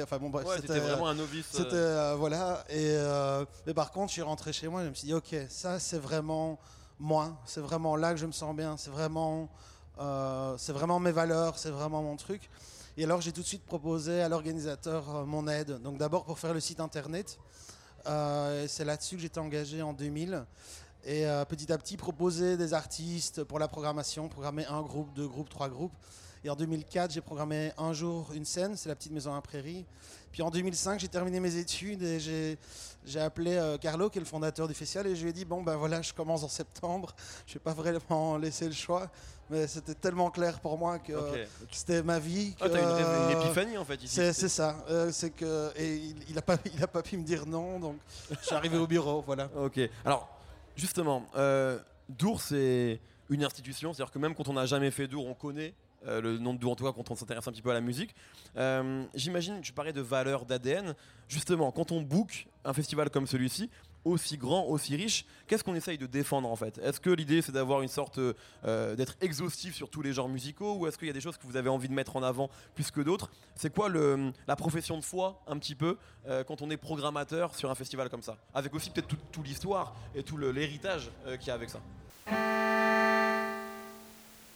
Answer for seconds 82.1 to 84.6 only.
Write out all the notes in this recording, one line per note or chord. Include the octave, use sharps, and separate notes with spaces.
A3 G4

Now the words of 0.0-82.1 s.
Enfin bon, bref, Ouais, c'était vraiment un novice. c'était voilà et mais par contre je suis rentré chez moi et je me suis dit ok ça c'est vraiment moi c'est vraiment là que je me sens bien c'est vraiment euh, c'est vraiment mes valeurs c'est vraiment mon truc. Et alors j'ai tout de suite proposé à l'organisateur euh, mon aide. Donc d'abord pour faire le site internet Euh, c'est là-dessus que j'étais engagé en 2000 Et petit à petit, proposer des artistes pour la programmation, programmer un groupe, deux groupes, trois groupes. Et en 2004, j'ai programmé un jour une scène, c'est la petite maison à Prairie. Puis en 2005, j'ai terminé mes études et j'ai appelé euh, Carlo, qui est le fondateur du festival, et je lui ai dit Bon, ben voilà, je commence en septembre. Je vais pas vraiment laisser le choix, mais c'était tellement clair pour moi que c'était ma vie. Ah, t'as une, une, épiphanie en fait ici. C'est ça. Euh, c'est que, et il n'a pas, il a pas pu me dire non, donc je suis arrivé au bureau, voilà. Ok. Alors, justement, euh, Dour, c'est une institution, c'est-à-dire que même quand on n'a jamais fait Dour, on connaît euh, le nom de cas quand on s'intéresse un petit peu à la musique. Euh, J'imagine, tu parlais de valeur d'ADN. Justement, quand on book un festival comme celui-ci, aussi grand, aussi riche, qu'est-ce qu'on essaye de défendre en fait? Est-ce que l'idée c'est d'avoir une sorte euh, d'être exhaustif sur tous les genres musicaux ou est-ce qu'il y a des choses que vous avez envie de mettre en avant plus que d'autres? C'est quoi la profession de foi un petit peu quand on est programmateur sur un festival comme ça? Avec aussi peut-être toute tout l'histoire et tout l'héritage euh, qu'il y a avec ça.